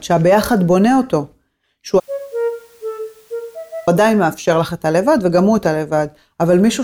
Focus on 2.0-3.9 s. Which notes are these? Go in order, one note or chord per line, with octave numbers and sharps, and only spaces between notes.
C#5
A#4
A4
A#4
E5
E5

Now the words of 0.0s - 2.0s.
שהביחד בונה אותו, שהוא